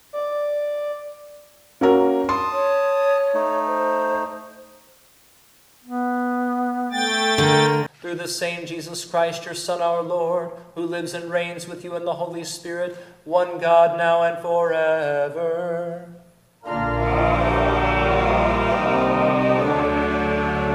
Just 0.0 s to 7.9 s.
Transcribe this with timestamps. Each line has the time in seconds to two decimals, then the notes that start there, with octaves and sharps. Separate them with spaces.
0.13 D5
1.81 A#3 C#4 F#4 A#4
2.29 A5 C6 D#6
2.52 C#5
3.34 A3 D#4
3.67 C5
5.85 B3
6.92 A3 G5 A6
7.38 D3 A#4